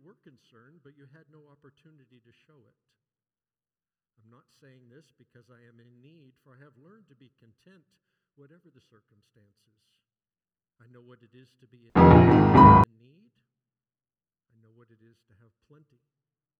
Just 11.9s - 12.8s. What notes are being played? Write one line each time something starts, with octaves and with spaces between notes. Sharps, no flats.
F1 F2 D#3
A#1
G#1 G#2 D#3
D1 G#1 D#3 B5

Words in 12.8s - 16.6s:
in need. I know what it is to have plenty.